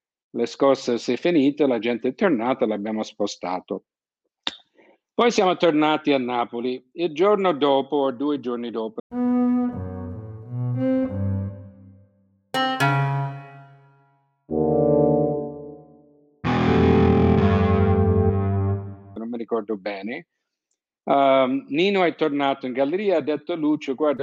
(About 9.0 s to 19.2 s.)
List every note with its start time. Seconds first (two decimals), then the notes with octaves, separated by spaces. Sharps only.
9.13 B3
9.73 F#2
10.12 A2
10.47 B2
10.78 C4
11.10 G2
12.54 C4
12.80 C#3
14.51 D#2 D3
16.44 E2 B2
16.68 F2 A3 G4
17.37 D2 G2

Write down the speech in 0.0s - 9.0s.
le scosse si è finita, la gente è tornata, l'abbiamo spostato. Poi siamo tornati a Napoli. Il giorno dopo, o due giorni dopo,